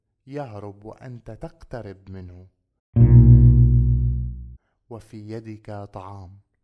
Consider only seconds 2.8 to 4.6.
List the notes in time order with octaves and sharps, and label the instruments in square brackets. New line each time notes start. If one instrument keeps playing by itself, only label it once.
[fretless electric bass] B1 A#2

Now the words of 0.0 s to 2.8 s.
يهرب وأنت تقترب منه